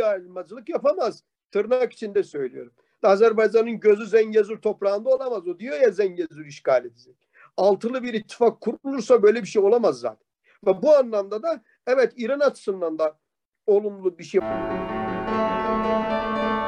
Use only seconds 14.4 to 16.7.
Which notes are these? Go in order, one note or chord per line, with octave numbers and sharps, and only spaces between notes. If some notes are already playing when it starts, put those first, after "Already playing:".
Already playing: A2 E4
F#3
F#3
A2
F#3
A3
E5
F#3
E5
A3
A3 E5
A3
D5
A3
D5
A3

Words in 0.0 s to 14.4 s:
ayrılmacılık yapamaz. Tırnak içinde söylüyorum. Azerbaycan'ın gözü Zengezur toprağında olamaz. O diyor ya Zengezur işgal edecek. Altılı bir ittifak kurulursa böyle bir şey olamaz zaten. Ve bu anlamda da evet İran açısından da olumlu bir şey